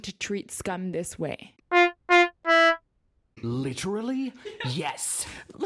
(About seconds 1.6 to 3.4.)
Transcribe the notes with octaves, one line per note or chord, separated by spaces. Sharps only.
F4
F4
E4